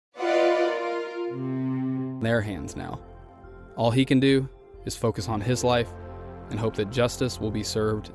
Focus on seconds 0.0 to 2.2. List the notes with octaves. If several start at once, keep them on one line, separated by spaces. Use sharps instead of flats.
F4 B4 D5 D#5 F5 F#5
F4 A#4
C3